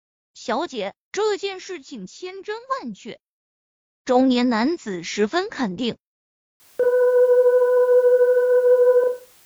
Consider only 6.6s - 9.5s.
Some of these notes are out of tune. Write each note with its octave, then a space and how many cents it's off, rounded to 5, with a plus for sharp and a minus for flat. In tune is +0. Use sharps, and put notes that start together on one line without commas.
B4 +10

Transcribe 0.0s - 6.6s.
小姐，这件事情千真万确。中年男子十分肯定，